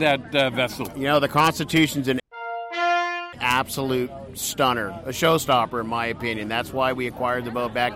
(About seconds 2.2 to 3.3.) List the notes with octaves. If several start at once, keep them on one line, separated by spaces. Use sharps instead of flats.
A#4 F5
F4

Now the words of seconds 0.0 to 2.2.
that uh, vessel. You know, the Constitution's an